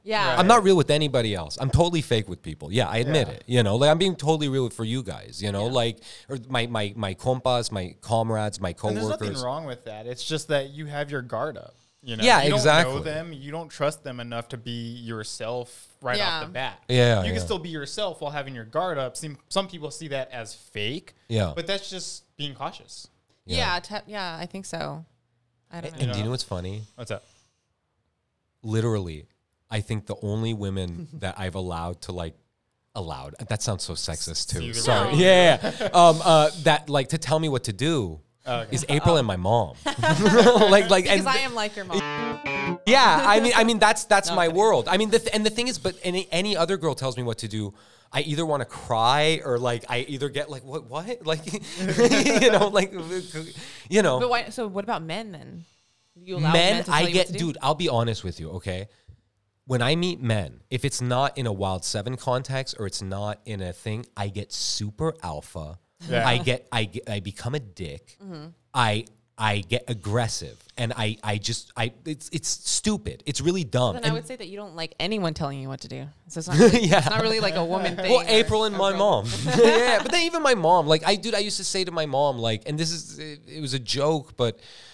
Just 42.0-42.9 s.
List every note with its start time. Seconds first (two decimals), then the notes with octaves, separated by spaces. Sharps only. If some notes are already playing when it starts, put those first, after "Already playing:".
Already playing: D3
42.18 A#3
42.32 D4
42.46 C#3 C#4
42.56 G3
42.66 F3